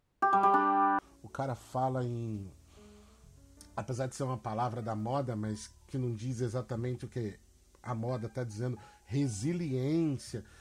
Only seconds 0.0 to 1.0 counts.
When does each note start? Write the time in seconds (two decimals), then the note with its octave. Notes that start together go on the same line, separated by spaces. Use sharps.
0.22 G4
0.33 G3
0.43 G3
0.54 D4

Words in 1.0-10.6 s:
O cara fala em. Apesar de ser uma palavra da moda, mas que não diz exatamente o que a moda está dizendo, resiliência,